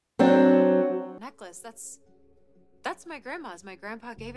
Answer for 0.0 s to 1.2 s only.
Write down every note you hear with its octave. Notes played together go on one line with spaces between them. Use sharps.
F#3 C4 D4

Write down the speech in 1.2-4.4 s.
necklace. That's that's my grandma's. My grandpa gave